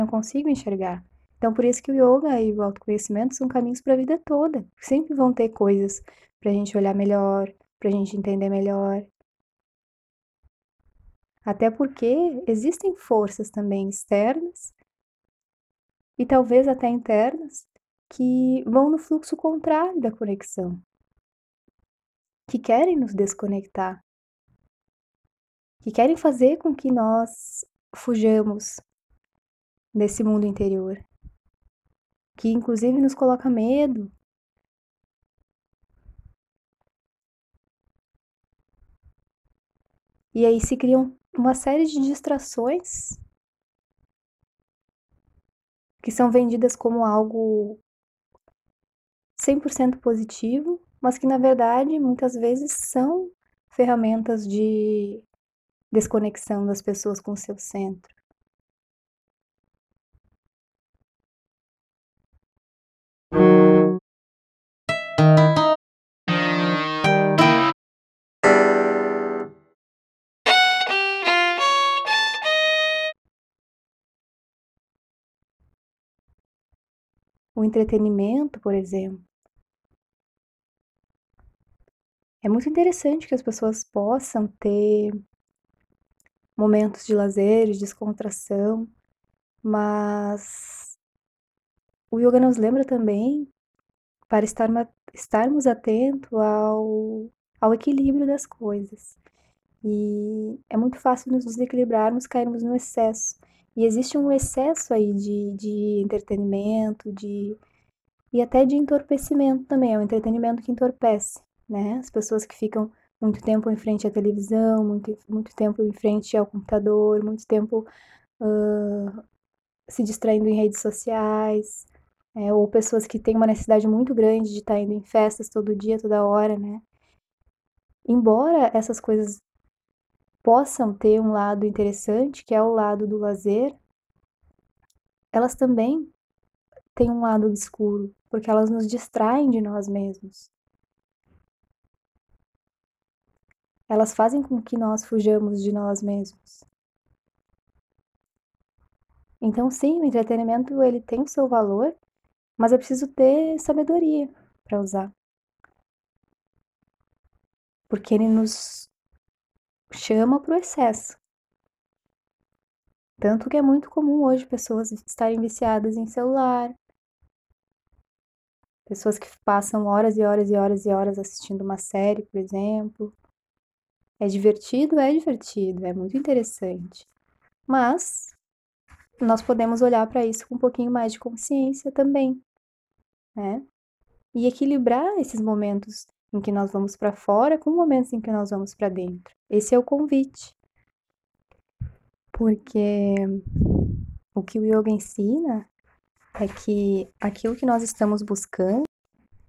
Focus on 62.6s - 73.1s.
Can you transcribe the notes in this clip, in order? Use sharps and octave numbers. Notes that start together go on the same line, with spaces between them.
D#3 F#3
E5
D#3
E4
D#4
D#3 F3 D4
D#3 G3 G5
C#3 A#3 E4 D#5 G5
E2 G3 D4 B5
F#5
G4
F4
C#5
A5
D#5